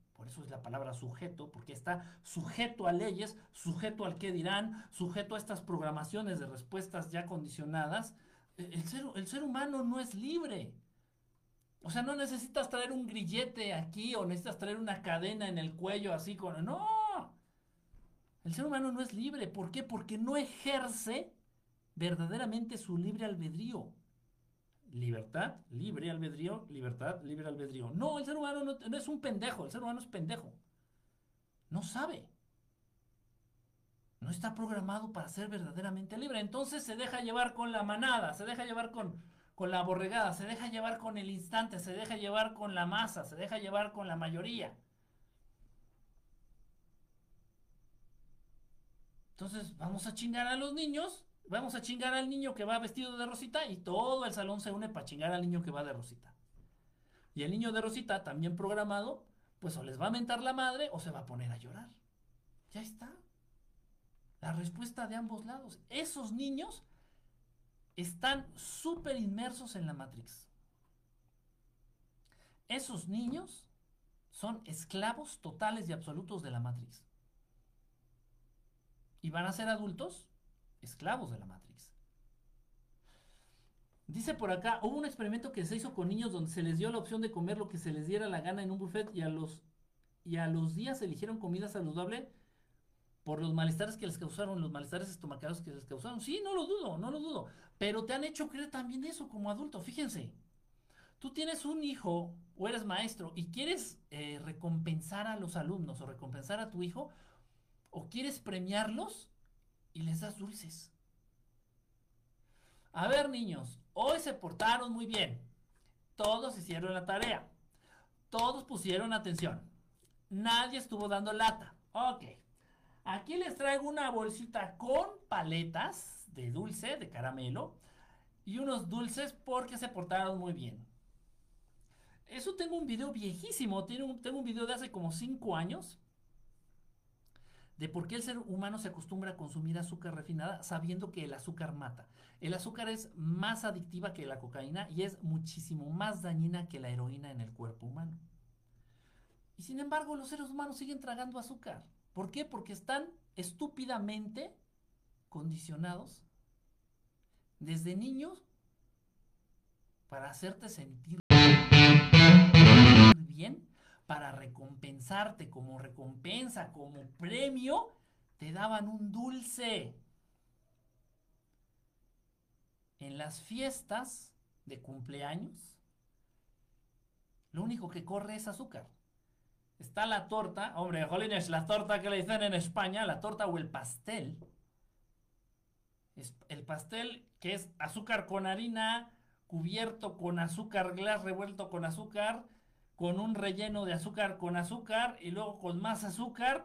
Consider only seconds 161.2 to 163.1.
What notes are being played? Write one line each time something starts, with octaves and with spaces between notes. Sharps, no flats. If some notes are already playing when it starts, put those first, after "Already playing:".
D3
D3
E3
E3
A2
B2
B2
A2